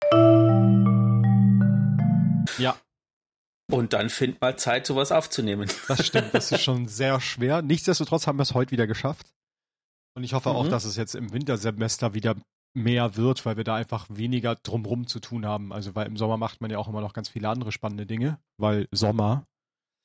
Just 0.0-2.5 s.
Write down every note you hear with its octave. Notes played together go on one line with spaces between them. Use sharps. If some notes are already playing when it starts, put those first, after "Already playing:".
D5
A#2 E4 E5
G3
A#2
G3
D3
F3 A3